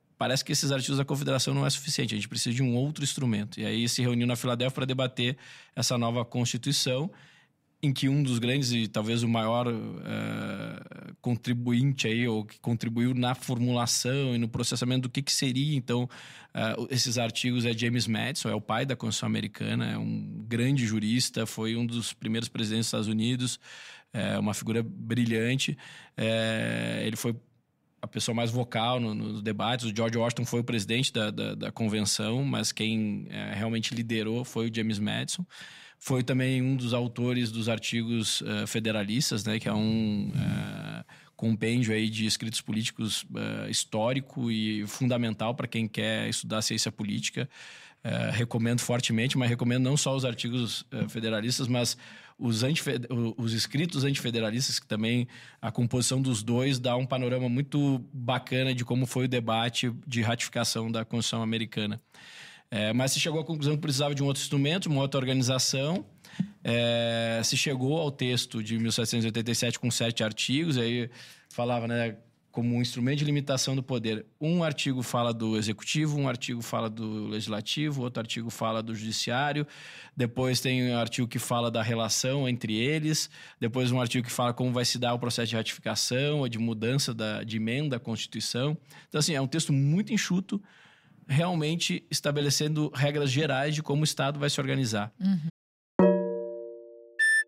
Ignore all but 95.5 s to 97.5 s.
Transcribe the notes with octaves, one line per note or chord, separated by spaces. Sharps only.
F#3 F4 A#4 D5
A6